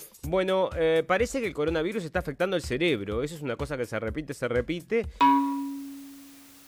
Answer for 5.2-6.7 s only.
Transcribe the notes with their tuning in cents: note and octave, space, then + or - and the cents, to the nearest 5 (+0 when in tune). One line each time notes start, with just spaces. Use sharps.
C#4 +0 B5 -30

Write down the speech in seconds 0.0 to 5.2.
Bueno, eh, parece que el coronavirus está afectando el cerebro. Eso es una cosa que se repite, se repite.